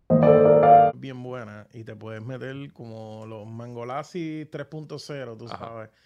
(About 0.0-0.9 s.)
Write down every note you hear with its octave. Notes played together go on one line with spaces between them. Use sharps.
D#3 A#3 C5 D#5
D5
A4 C5
A#4 D5
D5 F5